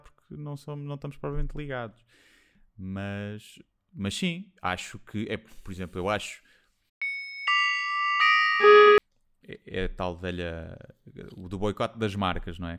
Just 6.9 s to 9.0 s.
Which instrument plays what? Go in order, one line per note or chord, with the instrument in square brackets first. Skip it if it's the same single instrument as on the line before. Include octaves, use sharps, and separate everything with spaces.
[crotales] C#7
D6 B6 F7
D#6 A#6 D7
[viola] G#4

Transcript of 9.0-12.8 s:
é, é a tal velha, o do boicote das marcas, não é?